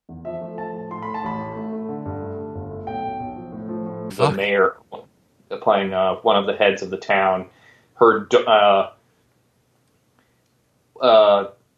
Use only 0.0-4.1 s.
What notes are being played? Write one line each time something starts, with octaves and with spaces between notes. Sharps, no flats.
E2
F3 E5
A3
F3 A5
A2
A2 C6
A2 B5
A5
A1 B5
A2
A3
A3
D3
G2
A3
D3
G1
A3
B1 G5
B1
B1
F3
A2
F3
A2